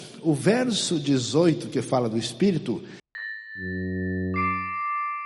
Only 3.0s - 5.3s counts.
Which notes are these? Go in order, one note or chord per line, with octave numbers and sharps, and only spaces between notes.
A6 A#6
F#2
D6 C7 D7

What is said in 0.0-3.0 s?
o verso 18 que fala do Espírito,